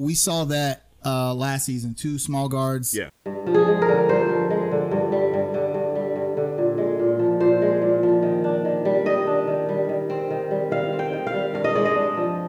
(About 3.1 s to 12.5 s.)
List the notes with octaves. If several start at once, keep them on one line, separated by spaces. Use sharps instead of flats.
G2
F3
G#4
G#3
A#4
D3
G2 C5
F3
G#3
D3
G2
G3
G2
D3
G2
G3
G2
D3
A#2
G#3
A#2
F3
A#2 C5
G#3
A#2
F3
D#3
D4
D#3
G3
D#3 D#5
D4
D#3
G3
D#3
C4
D#3
G3
D#3 F5
C4
G5
D#3
F5
G3
G2 F5
D#5
G#3 D5
D#5
D4
F3